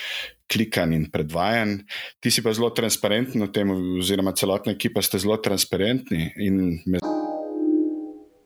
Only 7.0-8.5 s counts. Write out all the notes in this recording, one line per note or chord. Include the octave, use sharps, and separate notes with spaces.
D4 D#4 F4 G#4 B4 G5